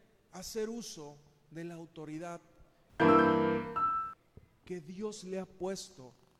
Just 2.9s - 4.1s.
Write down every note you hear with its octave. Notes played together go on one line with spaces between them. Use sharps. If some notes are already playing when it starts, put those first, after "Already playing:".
G2 E3 A#3 G6
E6
G6
E6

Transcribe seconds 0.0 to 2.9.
hacer uso de la autoridad